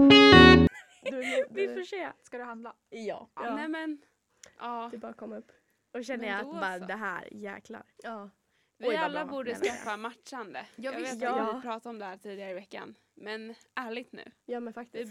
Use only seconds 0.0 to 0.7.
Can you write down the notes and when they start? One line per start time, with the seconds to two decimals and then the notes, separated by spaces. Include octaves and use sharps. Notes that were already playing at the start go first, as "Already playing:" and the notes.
Already playing: C#4
0.11 G#4
0.32 E2 F#4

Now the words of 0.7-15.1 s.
Du, Vi du, får se. Ska du handla? Ja. Ja. Nej men, ja. det bara komma upp. Och känner jag att bara så. det här, jäklar. Ja. Vi Oj, alla borde skaffa matchande. Ja, jag visst. vet Ja. att vi pratade om det här tidigare i veckan. Men ärligt nu, ja, men vi faktiskt.